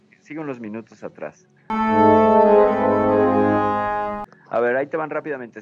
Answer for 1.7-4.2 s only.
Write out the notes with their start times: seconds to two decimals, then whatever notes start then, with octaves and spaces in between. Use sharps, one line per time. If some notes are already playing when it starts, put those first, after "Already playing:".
Already playing: A3 A4
1.86 G#2
2.14 G#2
2.38 A4
2.42 G#3 C4 G#4
2.57 B4
2.63 A3 A4
2.71 G#2
2.76 B4
2.85 A3 A4
2.99 C4
3.07 G#3 G#4
3.22 F4
3.28 G#2 G#3 G#4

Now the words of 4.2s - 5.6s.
A ver, ahí te van rápidamente.